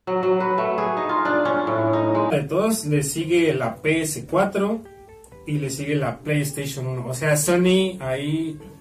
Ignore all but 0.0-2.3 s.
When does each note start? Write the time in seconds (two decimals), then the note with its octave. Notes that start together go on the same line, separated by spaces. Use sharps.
0.07 F#3
0.23 F#3
0.40 B4
0.58 A3
0.78 G#4
0.97 D#4
1.09 F4
1.25 D4
1.45 C#4
1.67 A2
1.93 D#4
2.15 G#3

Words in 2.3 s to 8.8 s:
de todos le sigue la PS4 y le sigue la PlayStation 1. O sea, Sony ahí